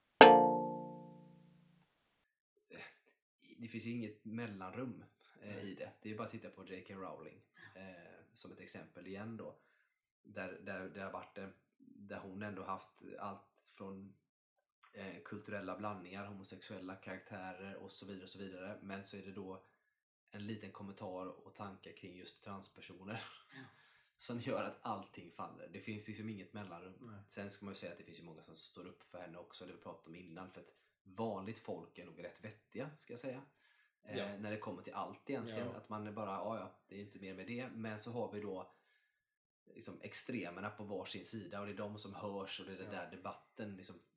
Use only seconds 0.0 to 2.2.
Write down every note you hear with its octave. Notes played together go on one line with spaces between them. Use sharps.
D3 F3 A#3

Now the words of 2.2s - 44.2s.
eh, det finns inget mellanrum eh, Nej. i det. Det är bara att titta på J.K. Rowling eh, som ett exempel igen då. Där, där det har varit en, där hon ändå haft allt från eh, kulturella blandningar, homosexuella karaktärer och så vidare och så vidare. Men så är det då en liten kommentar och tankar kring just transpersoner Ja. som gör att allting faller. Det finns liksom inget mellanrum. Nej. Sen ska man ju säga att det finns ju många som står upp för henne också, det vi pratade om innan. För att vanligt folk är nog rätt vettiga, ska jag säga. Eh, Ja. När det kommer till allt egentligen. Ja. Att man är bara, ja ja, det är inte mer med det. Men så har vi då liksom extremerna på varsin sida och det är de som hörs och det är Ja. där debatten liksom